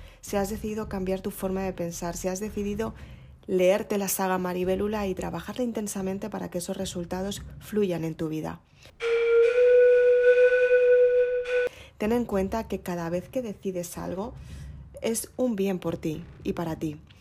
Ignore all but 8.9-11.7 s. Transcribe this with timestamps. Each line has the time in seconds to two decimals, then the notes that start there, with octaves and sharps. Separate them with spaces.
9.01 A#4
9.42 B4
11.46 B4